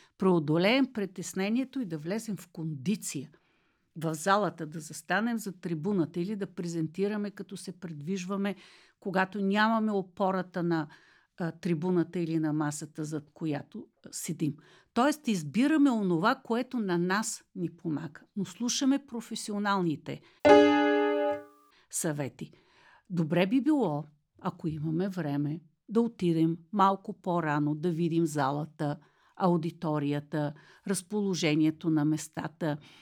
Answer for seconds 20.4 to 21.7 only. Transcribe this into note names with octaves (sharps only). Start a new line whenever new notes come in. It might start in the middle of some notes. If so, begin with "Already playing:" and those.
D4 G#4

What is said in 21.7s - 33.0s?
съвети. Добре би било, ако имаме време, да отидем малко по-рано, да видим залата, аудиторията, разположението на местата,